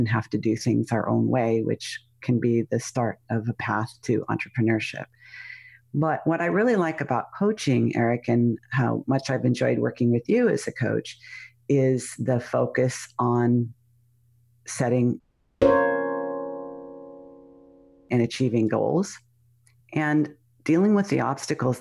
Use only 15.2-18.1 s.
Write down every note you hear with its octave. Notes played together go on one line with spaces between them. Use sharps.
C#4 F4 A#4 C5 C#5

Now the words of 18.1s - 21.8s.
and achieving goals and dealing with the obstacles